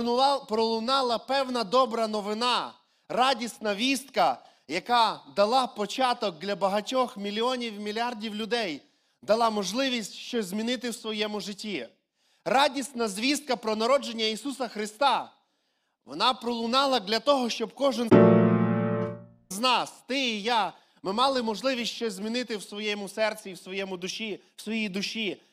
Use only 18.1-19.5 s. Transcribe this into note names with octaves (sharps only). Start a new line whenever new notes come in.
A#2 F3 F#3 A3 A#3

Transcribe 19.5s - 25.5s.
з нас, ти і я, ми мали можливість щось змінити в своєму серці, в своєму душі, в своїй душі